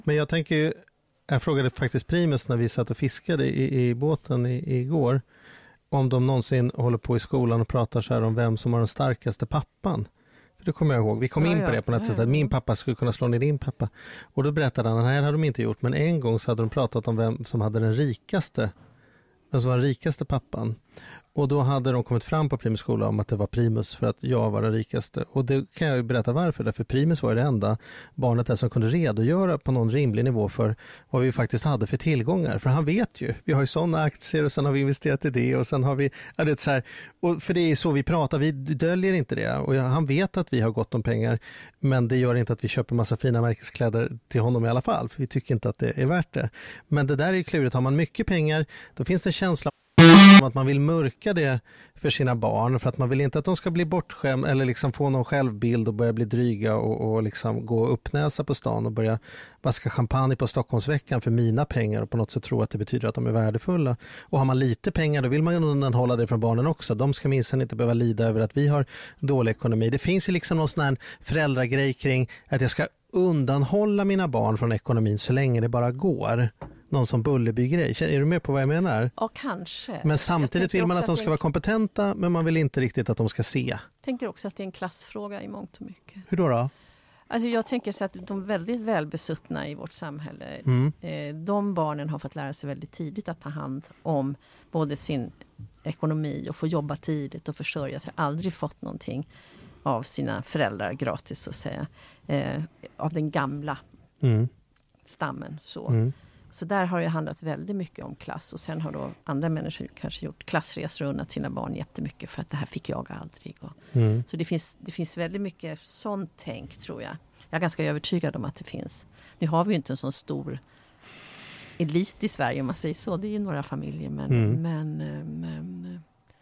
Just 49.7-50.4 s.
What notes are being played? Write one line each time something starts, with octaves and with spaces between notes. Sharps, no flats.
E3
G3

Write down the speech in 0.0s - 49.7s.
Men jag tänker ju, jag frågade faktiskt Primus när vi satt och fiskade i, i båten i, igår, om de någonsin håller på i skolan och pratar så här om vem som har den starkaste pappan. För det kommer jag ihåg, vi kom ja, in på det på något ja, sätt, att min pappa skulle kunna slå ner din pappa. Och då berättade han, nej det hade de inte gjort, men en gång så hade de pratat om vem som hade den rikaste Alltså var den rikaste pappan. Och då hade de kommit fram på Primus skola om att det var Primus för att jag var den rikaste. Och det kan jag ju berätta varför, därför Primus var det enda barnet där som kunde redogöra på någon rimlig nivå för vad vi faktiskt hade för tillgångar. För han vet ju, vi har ju sådana aktier och sen har vi investerat i det och sen har vi, ja, det är så här, och för det är så vi pratar, vi döljer inte det. Och han vet att vi har gott om pengar, men det gör inte att vi köper massa fina märkeskläder till honom i alla fall, för vi tycker inte att det är värt det. Men det där är ju klurigt, har man mycket pengar, då finns det en känsla